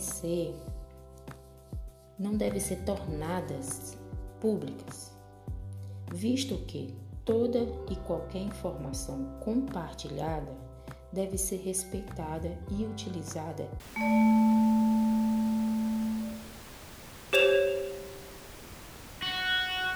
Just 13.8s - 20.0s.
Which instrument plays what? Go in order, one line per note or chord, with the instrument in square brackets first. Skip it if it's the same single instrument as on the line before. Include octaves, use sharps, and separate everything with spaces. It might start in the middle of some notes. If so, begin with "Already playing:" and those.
[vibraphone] A3 D5
[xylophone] G4 C5 C#5 E7 F7
[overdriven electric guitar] F#4